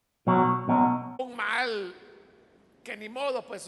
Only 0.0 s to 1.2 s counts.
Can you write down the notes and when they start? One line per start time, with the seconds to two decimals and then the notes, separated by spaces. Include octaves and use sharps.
0.27 B1 B2 F#3
0.68 B1 B2 F#3